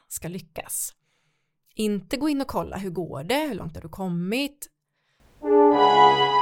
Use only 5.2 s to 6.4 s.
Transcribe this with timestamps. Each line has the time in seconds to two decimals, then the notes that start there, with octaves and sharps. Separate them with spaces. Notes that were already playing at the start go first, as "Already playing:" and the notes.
5.44 D4 G#4
5.73 C#2 C#3 G#4 F#5 B5